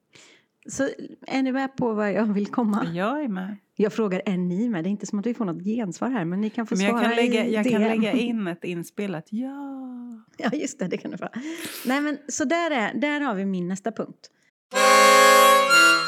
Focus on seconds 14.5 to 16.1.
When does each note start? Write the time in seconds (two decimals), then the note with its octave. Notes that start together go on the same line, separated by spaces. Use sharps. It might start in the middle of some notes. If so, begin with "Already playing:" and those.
14.74 G#3 C4 C#5
15.70 E3 F6